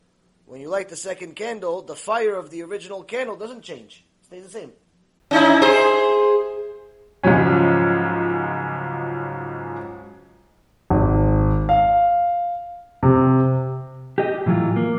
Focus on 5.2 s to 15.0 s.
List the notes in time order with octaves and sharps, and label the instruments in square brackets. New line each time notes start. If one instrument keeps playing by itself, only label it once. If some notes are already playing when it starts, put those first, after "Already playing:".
[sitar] C#4 D#4 E4
G#4 C5
[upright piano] C#2 G#2 F3 F#3 C#4
[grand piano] G#1
F5
C3
[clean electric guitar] G4 D#5
A2 E3 F#3 F4
A#3